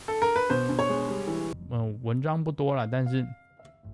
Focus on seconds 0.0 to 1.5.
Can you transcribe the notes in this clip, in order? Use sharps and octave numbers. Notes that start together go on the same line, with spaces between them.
A4
A#4
B4
B2 C5
B2
C#5
G#3
G3
E3